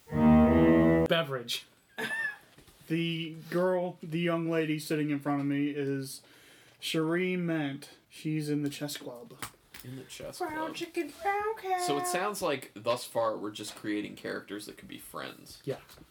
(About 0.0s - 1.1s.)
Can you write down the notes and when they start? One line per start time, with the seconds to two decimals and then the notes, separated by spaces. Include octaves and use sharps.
0.13 D#2 D#3
0.48 E2 E3